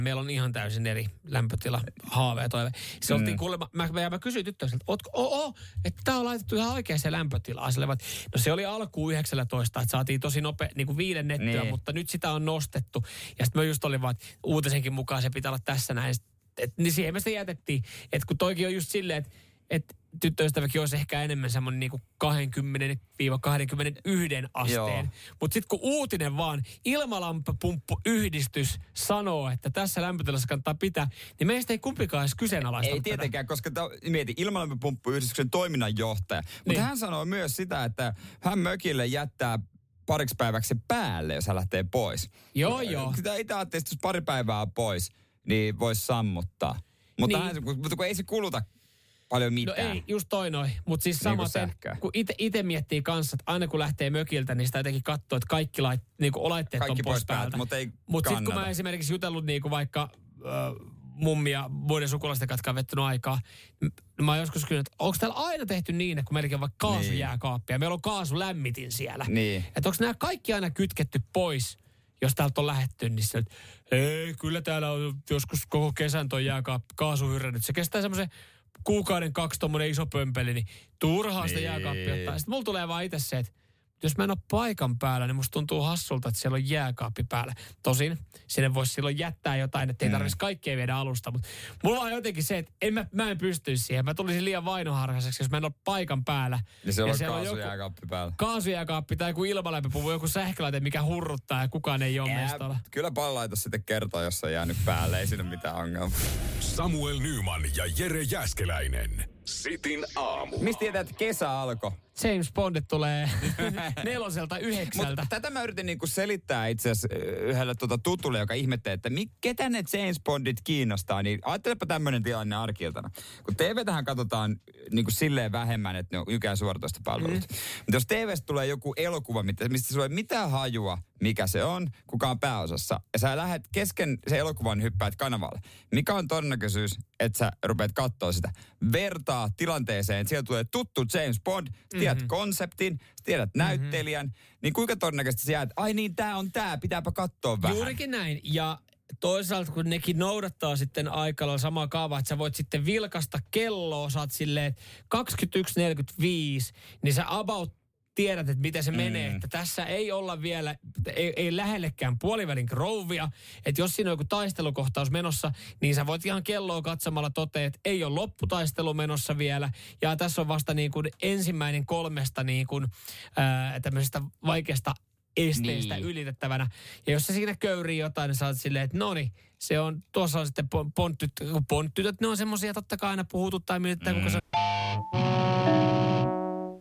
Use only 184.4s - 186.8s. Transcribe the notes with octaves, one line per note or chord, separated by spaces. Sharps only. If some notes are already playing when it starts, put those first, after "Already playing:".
G#2 F5 A5
C2 A#2 F#3
D#4 E5